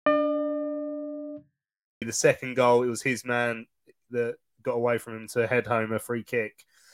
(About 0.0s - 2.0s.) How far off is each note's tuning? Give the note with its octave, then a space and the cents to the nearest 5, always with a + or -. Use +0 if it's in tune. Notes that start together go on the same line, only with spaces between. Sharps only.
D4 -15 D5 +40